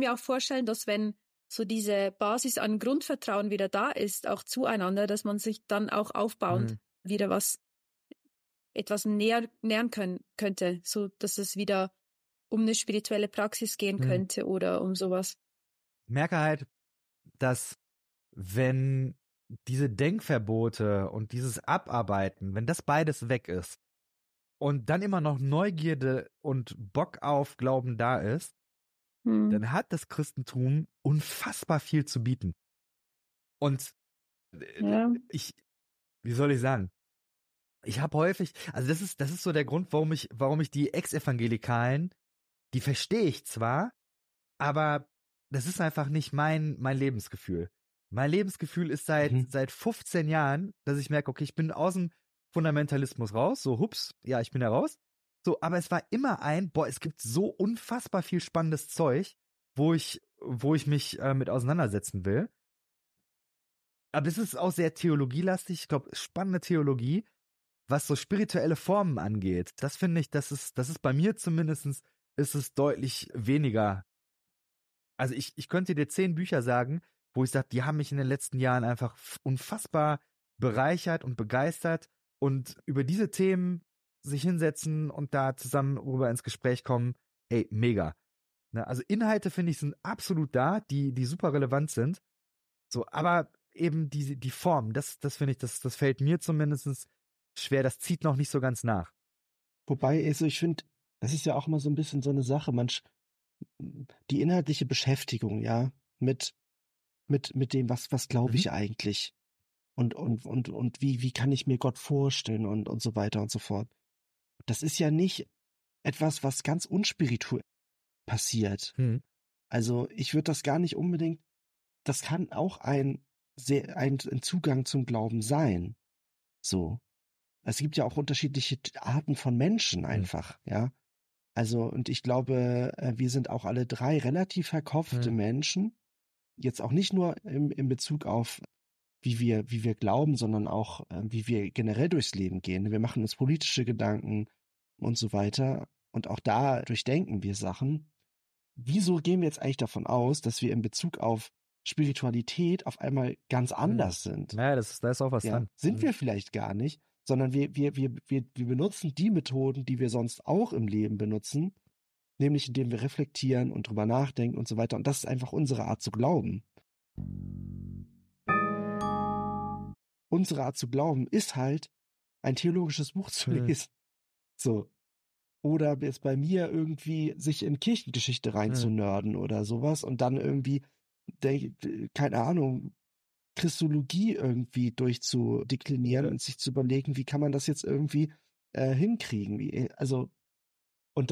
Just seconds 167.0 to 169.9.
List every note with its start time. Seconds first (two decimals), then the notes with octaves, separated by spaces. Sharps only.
167.18 F#1
168.48 A2 E3 G3 G#3 D#6 A6 D7
169.01 G1 G#5 D6